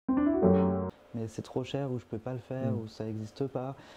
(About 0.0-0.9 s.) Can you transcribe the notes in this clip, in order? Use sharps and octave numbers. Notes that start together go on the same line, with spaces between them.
C4
D4
E4
F#4
F#2 F#3 A3 G4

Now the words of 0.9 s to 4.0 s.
Mais c'est trop cher, ou je ne peux pas le faire, Mm. ou ça n'existe pas.